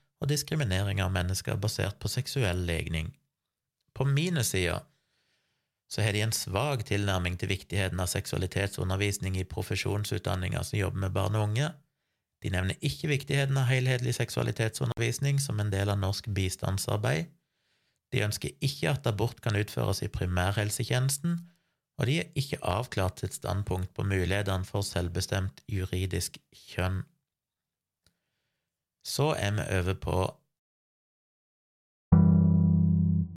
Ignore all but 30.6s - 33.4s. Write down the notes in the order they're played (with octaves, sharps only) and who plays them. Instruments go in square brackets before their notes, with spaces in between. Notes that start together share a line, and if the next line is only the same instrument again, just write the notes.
[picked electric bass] F#2 E3 G3